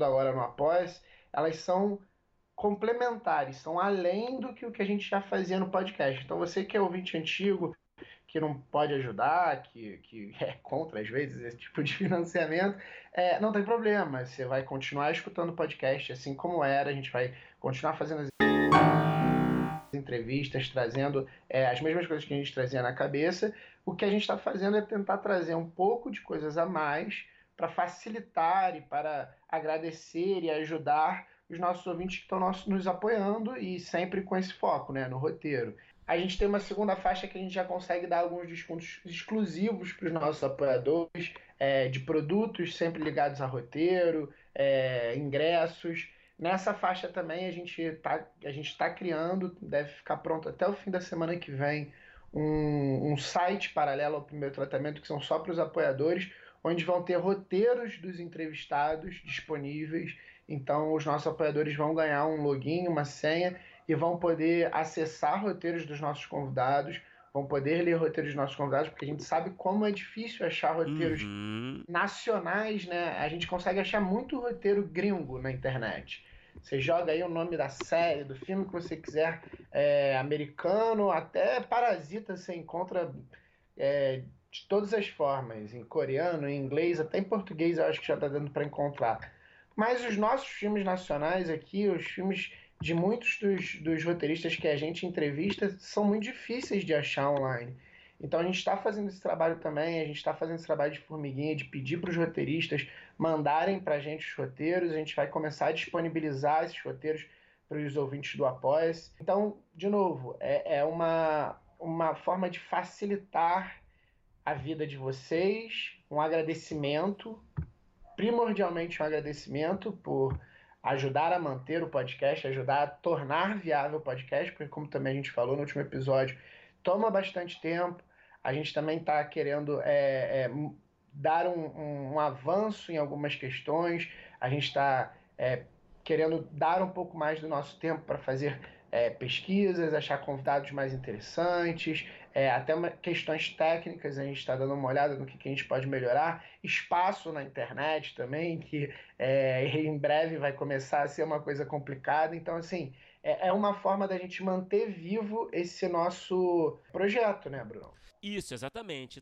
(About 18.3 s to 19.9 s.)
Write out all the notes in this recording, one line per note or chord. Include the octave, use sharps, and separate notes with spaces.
D2 A3 G#4 A6 A#6
A1 D#3 F#5 G5 C#6
B1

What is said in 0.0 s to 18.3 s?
agora no Após, elas são complementares, são além do que o que a gente já fazia no podcast. Então você que é ouvinte antigo, que não pode ajudar, que, que é contra às vezes esse tipo de financiamento, é, não tem problema. Você vai continuar escutando o podcast assim como era, a gente vai continuar fazendo as